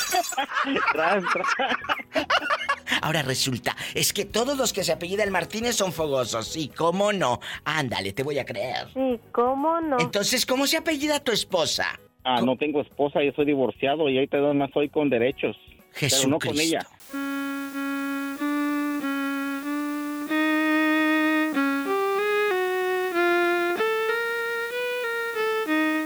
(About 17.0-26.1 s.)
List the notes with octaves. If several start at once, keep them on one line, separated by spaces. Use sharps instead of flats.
C#4
C#4
D4
C#4
D4
D#4
C#4
G4
G#4
F#4
F4
A4
A#4
B4
A#4
A4
D#4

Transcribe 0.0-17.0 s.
tras. Ahora resulta, es que todos los que se apellidan Martínez son fogosos. ¿Y cómo no? Ándale, te voy a creer. Sí, ¿cómo no? Entonces, ¿cómo se apellida tu esposa? Ah, no tengo esposa, yo soy divorciado y ahí te doy más soy con derechos. Pero no con ella.